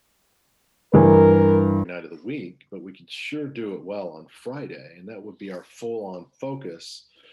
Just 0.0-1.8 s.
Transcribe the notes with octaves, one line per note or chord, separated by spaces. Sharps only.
G2 E3 A#4